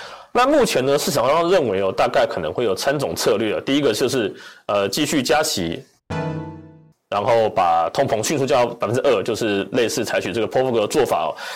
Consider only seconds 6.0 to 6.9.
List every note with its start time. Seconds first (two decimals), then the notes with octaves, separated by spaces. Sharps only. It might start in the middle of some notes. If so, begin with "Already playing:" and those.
6.10 F#2 D#3 E3 A3 B4 A5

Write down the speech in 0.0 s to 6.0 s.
那目前呢，市场上认为哦，大概可能会有三种策略，第一个就是呃继续加息。